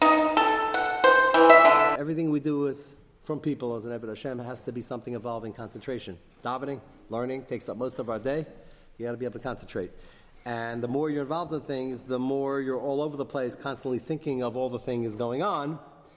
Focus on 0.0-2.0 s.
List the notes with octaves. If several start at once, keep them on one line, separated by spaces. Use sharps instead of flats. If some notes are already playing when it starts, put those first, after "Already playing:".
D#4
A4
F#5
C5
E3
E5
D3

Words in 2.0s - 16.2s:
everything we do is from people as an Eved Hashem has to be something involving concentration. Davening, learning takes up most of our day. You got to be able to concentrate. And the more you're involved in things, the more you're all over the place, constantly thinking of all the things going on